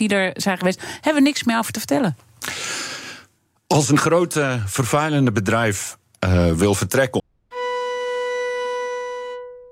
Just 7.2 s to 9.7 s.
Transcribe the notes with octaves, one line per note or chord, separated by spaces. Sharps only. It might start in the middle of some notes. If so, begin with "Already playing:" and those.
B4 B5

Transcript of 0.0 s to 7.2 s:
die er zijn geweest. Hebben we niks meer over te vertellen. Als een groot vervuilende bedrijf uh, wil vertrekken